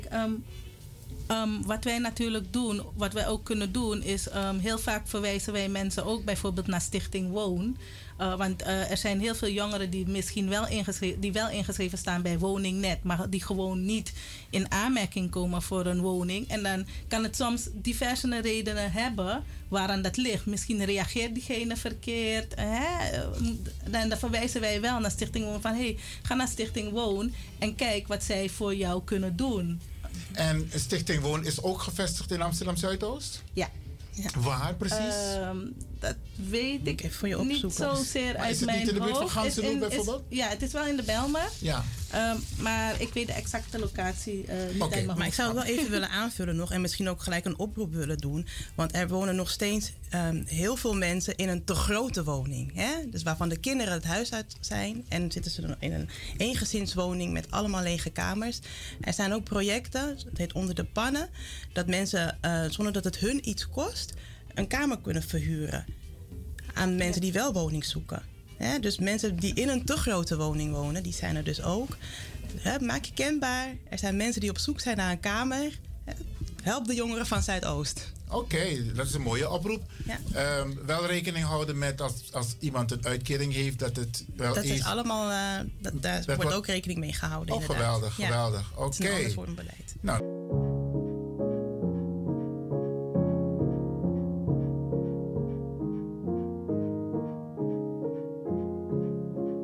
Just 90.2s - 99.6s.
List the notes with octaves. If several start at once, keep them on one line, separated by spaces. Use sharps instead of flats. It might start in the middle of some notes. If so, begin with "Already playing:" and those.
Already playing: F3 C#4 A#4 C#5
C#2 C#3 G#3 C#4
C#3 G#3 D#4
A#2 G#3 C#4 G#4 C#5
F2 F3 C#4 A#4
C#3 A#3 D#4
C#3 G#3 F4 G#4 C#5
F2 C#3 F3 G#3 C#4
C#2 C#3 F3 A#3 D#4
F2 F3 C#4
C#2 C#3 A#3 D#4
C#3 F3 G#3 C#4 A#4
C#2 C#3 A#3
D#3 G#3 D#4
F2 F3 A#3 F4
G#2 D#3 G#3 D#4 A#4
D#3 A#3 D#4 A#4
C#3 G#3 D#4 G#4
D#3 C#4 A#4
F2 F3 G#3 F4 G#4
C#3 F3 G#3
F3 G#3 C#4 F4